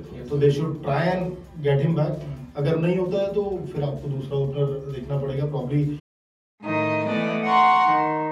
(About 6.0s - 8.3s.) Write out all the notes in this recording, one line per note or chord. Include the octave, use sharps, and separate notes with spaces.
A2 D#3 D#5
E3 A3 B3 D5 D#5
F#5 A#5 C6 C#6
D#3